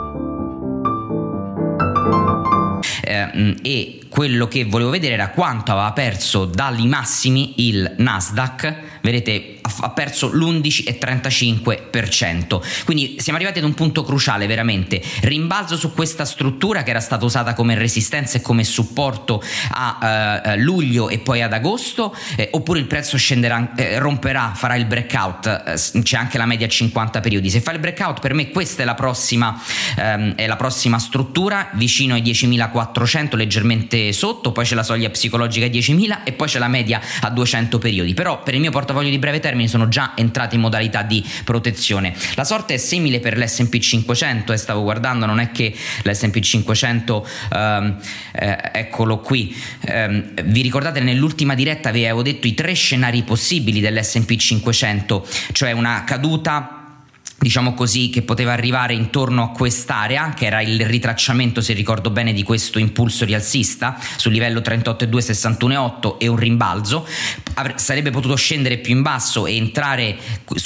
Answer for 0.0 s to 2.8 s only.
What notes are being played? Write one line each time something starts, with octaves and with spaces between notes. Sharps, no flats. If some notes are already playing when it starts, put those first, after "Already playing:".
Already playing: D2 D6
D3 C4 E4
C2
C3 G3
A2 D6
E3 A3 D4
G2
E3 A3 D4
G1 E6
D6
G2 E3 A3
C6
A1 D6
C6
G2 E3 D6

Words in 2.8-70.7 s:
Eh, e quello che volevo vedere era quanto aveva perso dai massimi il Nasdaq, vedete ha perso l'11,35%. Quindi siamo arrivati ad un punto cruciale veramente. Rimbalzo su questa struttura che era stata usata come resistenza e come supporto a uh, luglio e poi ad agosto, eh, oppure il prezzo scenderà, eh, romperà, farà il breakout. Eh, c'è anche la media 50 periodi. Se fa il breakout, per me questa è la prossima, ehm, è la prossima struttura, vicino ai 10.400, leggermente sotto, poi c'è la soglia psicologica a 10.000 e poi c'è la media a 200 periodi. Però per il mio portafoglio di breve termine termini sono già entrati in modalità di protezione. La sorte è simile per l'S&P 500 e stavo guardando, non è che l'S&P 500 ehm, eh, eccolo qui. Eh, vi ricordate nell'ultima diretta vi avevo detto i tre scenari possibili dell'S&P 500, cioè una caduta diciamo così, che poteva arrivare intorno a quest'area, che era il ritracciamento, se ricordo bene, di questo impulso rialzista sul livello 38,261,8 e un rimbalzo, sarebbe potuto scendere più in basso e, entrare,